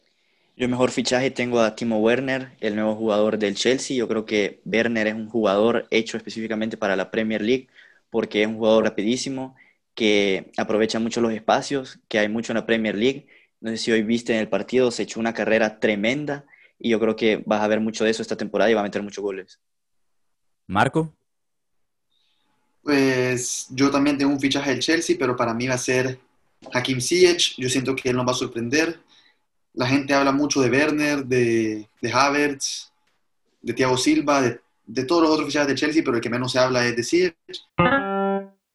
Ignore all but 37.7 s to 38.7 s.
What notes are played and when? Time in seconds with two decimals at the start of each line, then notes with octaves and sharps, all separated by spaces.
37.79 F3
37.85 B3
37.91 C#4
37.98 G3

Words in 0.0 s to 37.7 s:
Yo mejor fichaje tengo a Timo Werner, el nuevo jugador del Chelsea. Yo creo que Werner es un jugador hecho específicamente para la Premier League porque es un jugador rapidísimo, que aprovecha mucho los espacios, que hay mucho en la Premier League. No sé si hoy viste en el partido, se echó una carrera tremenda y yo creo que vas a ver mucho de eso esta temporada y va a meter muchos goles. Marco. Pues yo también tengo un fichaje del Chelsea, pero para mí va a ser Hakim Ziyech, yo siento que él nos va a sorprender. La gente habla mucho de Werner, de, de Havertz, de Thiago Silva, de, todos los otros fichajes de Chelsea, pero el que menos se habla es de Ziyech.